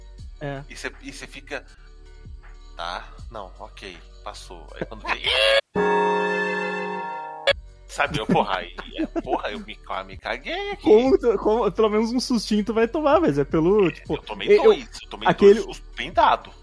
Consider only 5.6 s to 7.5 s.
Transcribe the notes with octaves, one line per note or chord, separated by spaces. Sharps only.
D#3 F#3 C#4 G#4 C5 C#5 A5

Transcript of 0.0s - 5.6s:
É. E você, e você fica. Tá, não, ok, passou. Aí quando vem.